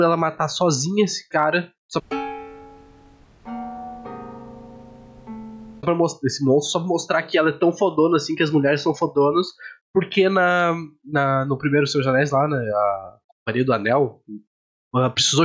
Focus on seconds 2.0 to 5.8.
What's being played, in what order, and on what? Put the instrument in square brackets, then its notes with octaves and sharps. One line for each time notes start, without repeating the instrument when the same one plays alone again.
[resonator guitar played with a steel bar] C#4 A4 G5 G#5
[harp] E2 A#3 F#5 F6
G#2 C3 A#4 D#6
A3